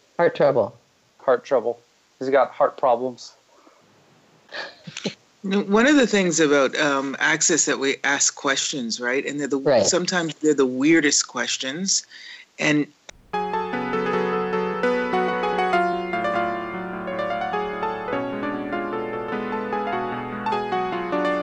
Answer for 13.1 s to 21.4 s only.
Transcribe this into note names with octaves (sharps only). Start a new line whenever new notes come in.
F#3 G#4 G#5
F#3 A4 A5
C#3 B3 B4
F#3 A4
G#4
F#3 A4
F#3 A4
F#3 A4
F#3
B3 B4
F#3
F#3 F#4 F#5
F#3 F#4 F#5
G#4 G#5
F#3
F#4 F#5
F#3 F4 F5
F#3
A2 F5
D5
A2 F4 F5
A2
F#3
A2
A2 C#5
D5
A2 F5
F#5
F#3 G#4 G#5
A2
A4 A5
A2
B4
B2 C#4 C#5
G#3
D4 D5
B2
G#3 F4 F5
B2 A4
B2 A4
A4
G#3 B3 B4
G#3 A4 A5
G#3 G#4 G#5
F5
B2 F#4 F#5
B2
G#3
A5
B2 G#4 G#5
F#3 F#4 F#5
F#3 F4 F5
F#3 D4 D5
D5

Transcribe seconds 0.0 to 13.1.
heart trouble? Heart trouble. He's got heart problems. One of the things about um, access that we ask questions, right? And they're the Right. sometimes they're the weirdest questions, and